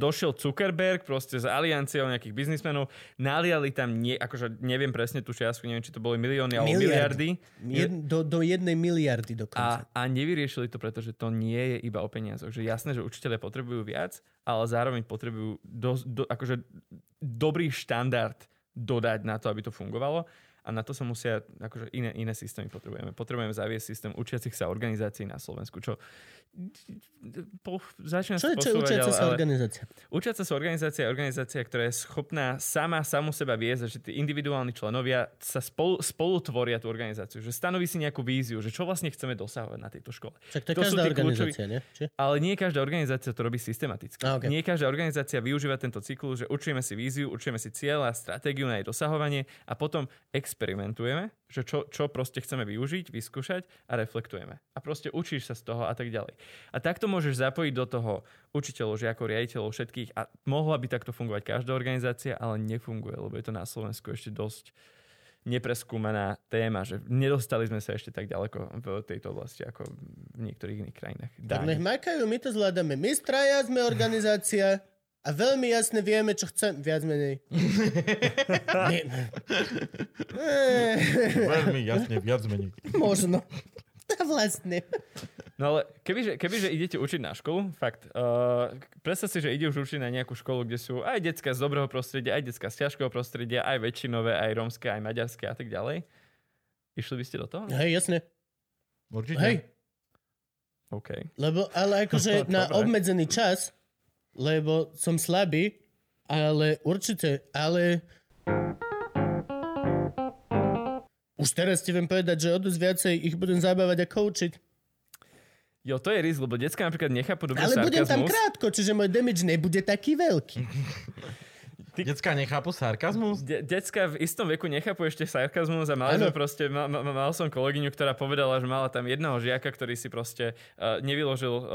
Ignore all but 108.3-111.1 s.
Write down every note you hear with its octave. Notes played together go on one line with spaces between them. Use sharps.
G#1 G#2 F3 A#4
A#4
G#4
A#4
G#1 G#2 F3 C#4
C#4
E4
C#4
G1 G2 F3
C4
G#1 G#2 G3 A#3
C4
A#3
C4